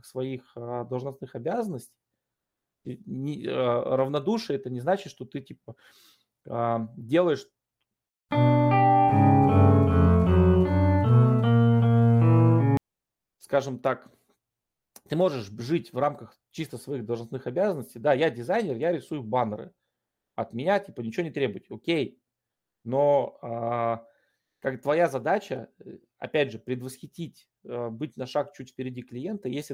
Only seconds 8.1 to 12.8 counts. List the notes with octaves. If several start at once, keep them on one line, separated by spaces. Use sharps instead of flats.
B2 D4
G4
G#2 C#3
G2 A3
F2 A3
F2 F#3
F#2 D4
B2 A3
A#2 A#3
A#3
E3
C#3